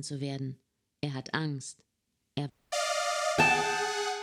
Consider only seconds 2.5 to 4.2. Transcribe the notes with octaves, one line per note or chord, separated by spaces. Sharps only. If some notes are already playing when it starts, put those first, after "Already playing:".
D5 D#5 F5
G#4 F#5 G5 A5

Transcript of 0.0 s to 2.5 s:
zu werden. Er hat Angst. Er